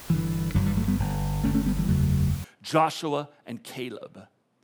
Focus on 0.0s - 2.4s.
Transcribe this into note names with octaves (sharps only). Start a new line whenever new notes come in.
G1 G2 D3 E3
G1 G2 D3 F#3
E3 G3
F#3 A3
G3 B3
G1 G2 D3
G1 G2 D3 A3 C#4
A3 C#4
G3 B3
E3 G3
F#1 E2 C#3 F#3 A3